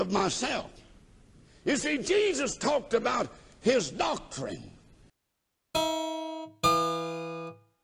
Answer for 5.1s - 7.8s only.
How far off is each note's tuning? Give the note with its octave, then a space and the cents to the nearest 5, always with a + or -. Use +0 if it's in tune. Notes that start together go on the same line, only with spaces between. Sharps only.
D#4 +40 E5 +15
E3 +0 F5 -15 D#6 -45